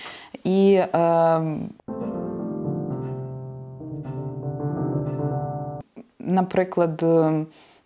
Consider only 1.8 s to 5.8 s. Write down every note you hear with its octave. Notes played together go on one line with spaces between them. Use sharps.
A3 C4
G3 A#3
F3 A3
A3 C4
D#3 G3
D3 F3
C3
C3
D#3
D3
C3
D3
C3
D3
D3
F3
C3 D#3
D3
C3
D3
D3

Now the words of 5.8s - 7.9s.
наприклад,